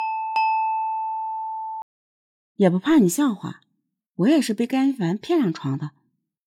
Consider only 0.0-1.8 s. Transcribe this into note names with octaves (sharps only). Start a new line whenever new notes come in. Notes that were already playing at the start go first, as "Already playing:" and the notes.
Already playing: A5
A5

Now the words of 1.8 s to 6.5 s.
也不怕你笑话。我也是被甘一凡骗上床的，